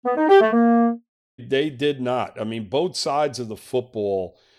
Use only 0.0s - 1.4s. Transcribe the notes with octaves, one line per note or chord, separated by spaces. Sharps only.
B3
D#4
G4
A3
A#3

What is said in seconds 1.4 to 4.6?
They they did not. I mean, both sides of the football.